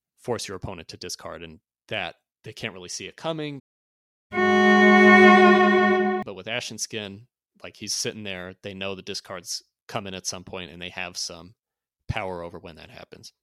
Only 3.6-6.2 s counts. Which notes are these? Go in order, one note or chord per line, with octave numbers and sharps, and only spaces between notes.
G#3 F#4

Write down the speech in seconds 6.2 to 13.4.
But with Ashen Skin, like he's sitting there, they know the discards come in at some point and they have some power over when that happens.